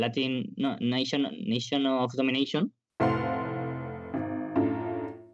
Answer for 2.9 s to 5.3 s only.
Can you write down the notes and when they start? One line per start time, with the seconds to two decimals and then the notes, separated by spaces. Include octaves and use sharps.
3.00 F1 A2 C5 F5 F#5 C6
4.14 G#1
4.56 F#2 A2 D4 F4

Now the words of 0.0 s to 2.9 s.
Latin, no, Nation, Nation of Domination.